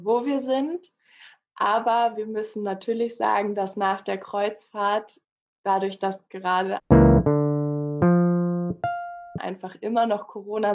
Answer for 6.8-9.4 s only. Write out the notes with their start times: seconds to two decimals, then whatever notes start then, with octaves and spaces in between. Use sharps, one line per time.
6.91 C#2 E3 A#3
7.26 D3
8.02 F3
8.84 F5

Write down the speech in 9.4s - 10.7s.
einfach immer noch Corona